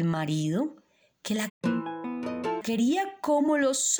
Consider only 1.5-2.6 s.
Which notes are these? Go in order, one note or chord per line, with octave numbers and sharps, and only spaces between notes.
E3 F3 A#3 C5
G#5
B3
F2 D#5
F3 E4 A4